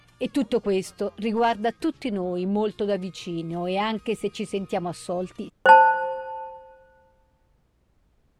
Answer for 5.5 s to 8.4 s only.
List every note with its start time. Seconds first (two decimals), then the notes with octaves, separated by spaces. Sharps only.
5.66 C5 A5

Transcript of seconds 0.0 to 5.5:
E tutto questo riguarda tutti noi molto da vicino e anche se ci sentiamo assolti